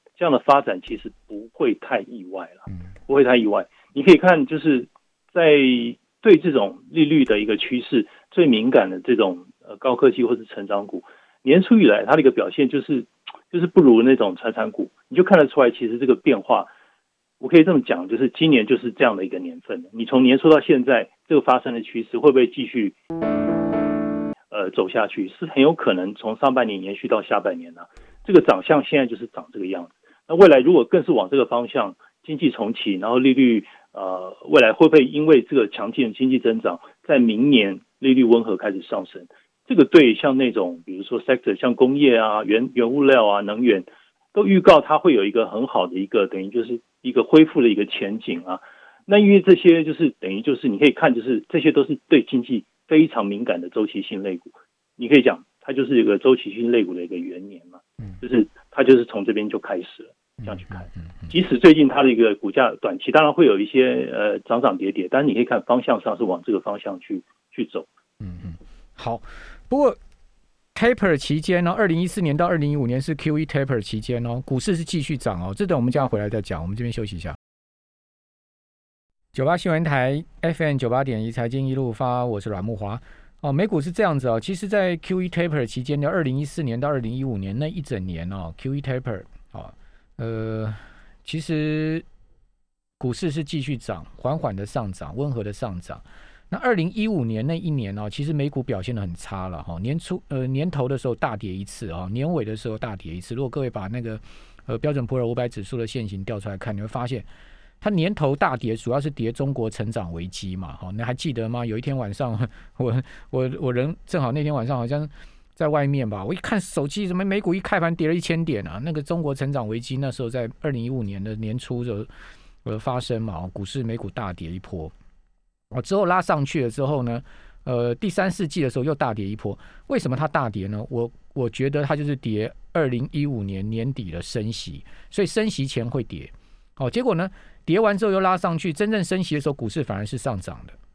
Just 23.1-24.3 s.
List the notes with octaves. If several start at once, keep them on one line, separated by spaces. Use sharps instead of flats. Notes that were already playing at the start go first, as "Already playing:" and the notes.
Already playing: E3
A3 D4
E3
A3 D4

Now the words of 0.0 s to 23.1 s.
这样的发展其实不会太意外了，不会太意外。你可以看，就是在对这种利率的一个趋势最敏感的这种呃高科技或是成长股，年初以来它的一个表现就是就是不如那种传产股，你就看得出来，其实这个变化，我可以这么讲，就是今年就是这样的一个年份。你从年初到现在，这个发生的趋势会不会继续